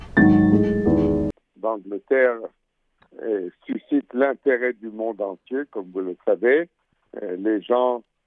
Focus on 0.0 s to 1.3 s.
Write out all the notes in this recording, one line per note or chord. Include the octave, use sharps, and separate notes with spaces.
G#2 D#3 F#3 A6
A2 G#3
E2 D#3 G#3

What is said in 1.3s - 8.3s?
d'Angleterre euh, suscite l'intérêt du monde entier, comme vous le savez. Euh, les gens